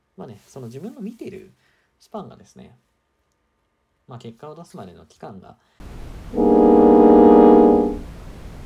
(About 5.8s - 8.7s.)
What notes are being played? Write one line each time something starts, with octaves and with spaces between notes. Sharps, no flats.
G3 A#3 B3 D4 D#4 G#4